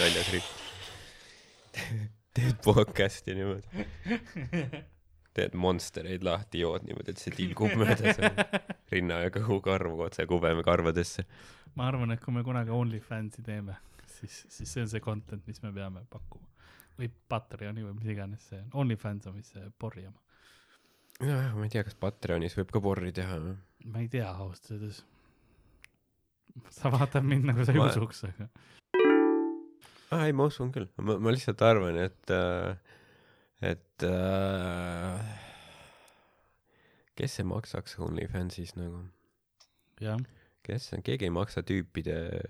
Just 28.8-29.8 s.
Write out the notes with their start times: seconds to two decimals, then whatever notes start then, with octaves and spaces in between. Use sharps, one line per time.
28.94 F#4
28.99 A4
29.05 D4
29.10 E4